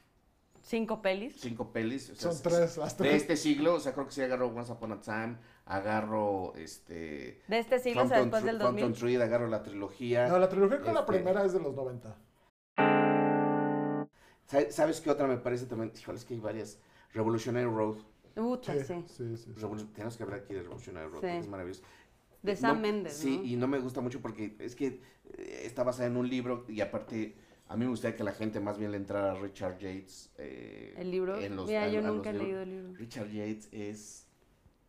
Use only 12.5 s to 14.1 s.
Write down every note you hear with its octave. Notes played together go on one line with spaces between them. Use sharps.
D3 G#3 C4 D4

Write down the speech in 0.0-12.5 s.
Cinco pelis. cinco pelis. o sea, Son tres, las De tres. este siglo, o sea, creo que sí agarro Once Upon a Time, agarro este... De este siglo, o sea, después del Thre- Phantom 2000. Thread, agarro la trilogía. No, la trilogía con la Este, primera es de los 90.